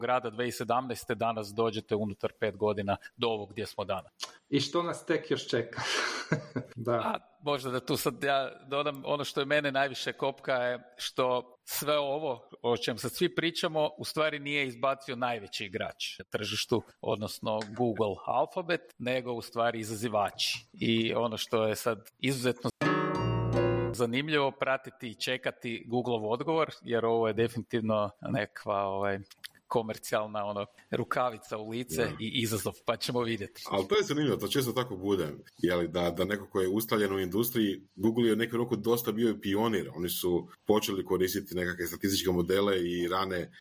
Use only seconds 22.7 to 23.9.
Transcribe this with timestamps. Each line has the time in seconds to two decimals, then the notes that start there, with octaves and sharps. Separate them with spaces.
22.81 D#3 F#3 D4 G#4
23.15 A#1 A#5
23.53 C4 F4 B4 C#5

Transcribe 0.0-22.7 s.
rada 2017. danas dođete unutar pet godina do ovog gdje smo danas. I što nas tek još čeka? da. A, možda da tu sad ja dodam ono što je mene najviše kopka je što sve ovo o čem sad svi pričamo u stvari nije izbacio najveći igrač na tržištu, odnosno Google Alphabet, nego u stvari izazivači. I ono što je sad izuzetno